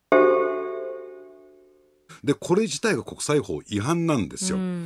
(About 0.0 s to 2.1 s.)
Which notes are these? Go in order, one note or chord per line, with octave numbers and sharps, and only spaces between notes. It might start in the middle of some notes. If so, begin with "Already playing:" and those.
D4 F#4 G4 A4 C5 E5